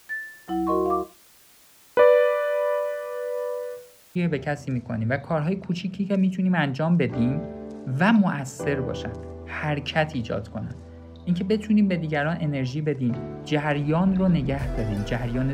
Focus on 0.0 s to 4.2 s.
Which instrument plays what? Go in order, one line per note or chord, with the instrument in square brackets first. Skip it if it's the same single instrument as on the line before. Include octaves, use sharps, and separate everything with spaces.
[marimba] A6
D2 F#3 E4 F#5
F#4 A#4 D#5 C6 C#6
F5 D6
[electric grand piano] B4 D5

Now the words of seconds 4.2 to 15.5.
که به کسی می‌کنیم و کارهای کوچیکی که می‌تونیم انجام بدیم و مؤثر باشن حرکت ایجاد کنن. اینکه بتونیم به دیگران انرژی بدیم جریان رو نگه داریم جریان